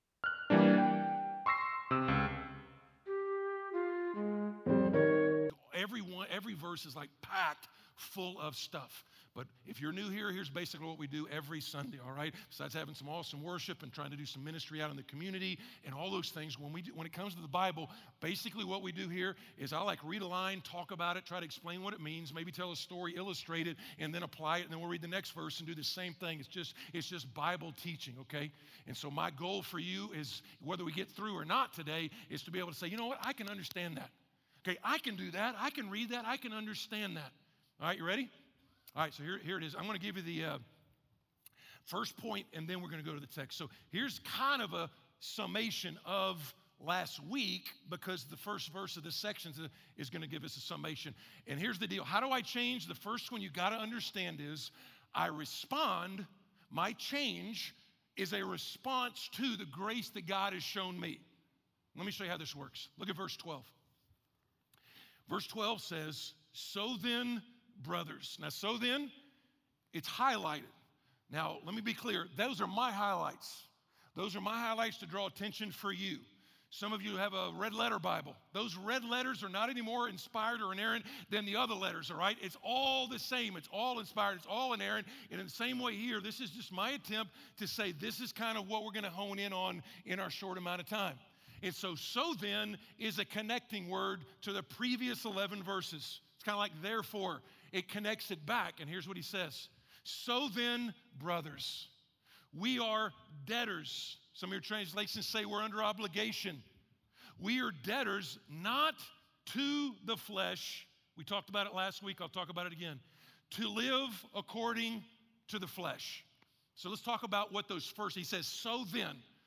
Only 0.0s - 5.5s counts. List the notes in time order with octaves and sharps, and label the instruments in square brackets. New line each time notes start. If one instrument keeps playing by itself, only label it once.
[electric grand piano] F6 F#6
E3 G3 A#3 D4
G5
C6 C#6 E6 A#6 C7
C3 E6
C#2
[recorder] G4
F4
G#3
[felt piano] F2 G3 [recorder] C5
[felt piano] D#3 A#4 [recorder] C#5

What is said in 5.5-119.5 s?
every one, every verse is like packed full of stuff. But if you're new here, here's basically what we do every Sunday, all right? Besides having some awesome worship and trying to do some ministry out in the community and all those things, when, we do, when it comes to the Bible, basically what we do here is I like read a line, talk about it, try to explain what it means, maybe tell a story, illustrate it, and then apply it, and then we'll read the next verse and do the same thing. It's just, it's just Bible teaching, okay? And so my goal for you is, whether we get through or not today, is to be able to say, you know what, I can understand that. Okay, I can do that. I can read that. I can understand that. All right, you ready? All right, so here, here it is. I'm going to give you the uh, first point, and then we're going to go to the text. So here's kind of a summation of last week because the first verse of this section is going to give us a summation. And here's the deal how do I change? The first one you got to understand is I respond, my change is a response to the grace that God has shown me. Let me show you how this works. Look at verse 12. Verse 12 says, So then, brothers. Now, so then, it's highlighted. Now, let me be clear those are my highlights. Those are my highlights to draw attention for you. Some of you have a red letter Bible. Those red letters are not any more inspired or inerrant than the other letters, all right? It's all the same. It's all inspired. It's all inerrant. And in the same way here, this is just my attempt to say this is kind of what we're going to hone in on in our short amount of time. And so, so then is a connecting word to the previous 11 verses. It's kind of like therefore it connects it back. And here's what he says So then, brothers, we are debtors. Some of your translations say we're under obligation. We are debtors not to the flesh. We talked about it last week. I'll talk about it again. To live according to the flesh. So let's talk about what those first, he says, so then.